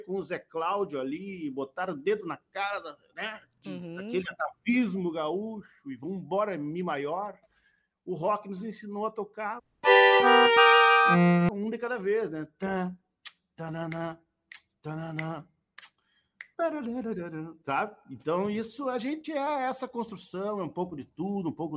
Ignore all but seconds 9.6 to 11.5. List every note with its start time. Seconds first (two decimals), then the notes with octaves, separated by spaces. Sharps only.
9.84 G4 B4 D5 A5
10.23 B3 G4 A#4
10.57 G5 D6 D#6
11.07 F3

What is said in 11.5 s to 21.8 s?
um de cada vez, né? Tá, tanana, tanana, Sabe? Então, isso a gente é essa construção, é um pouco de tudo, um pouco